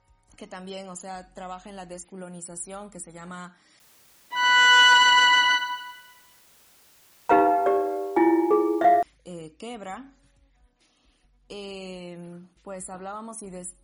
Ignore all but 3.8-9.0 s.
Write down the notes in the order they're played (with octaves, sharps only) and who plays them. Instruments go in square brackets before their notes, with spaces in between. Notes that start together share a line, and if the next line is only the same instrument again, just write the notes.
[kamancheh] B5 F#6
[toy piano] D#4 G4 B4 F5 A#5
G4 D5
E4 F4 G#5
G#4
E5 F5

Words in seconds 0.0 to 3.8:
que también, o sea, trabaja en la descolonización, que se llama